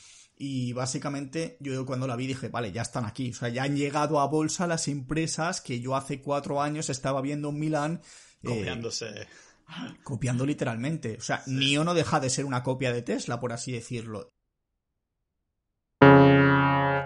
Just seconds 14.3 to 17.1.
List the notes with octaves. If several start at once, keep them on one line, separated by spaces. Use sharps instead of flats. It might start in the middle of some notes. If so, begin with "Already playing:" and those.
F2 C#3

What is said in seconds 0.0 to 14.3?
Y básicamente yo cuando la vi dije, vale, ya están aquí. O sea, ya han llegado a bolsa las empresas que yo hace cuatro años estaba viendo en Milán. Copiándose. copiando literalmente. O sea, NIO no deja de ser una copia de Tesla, por así decirlo.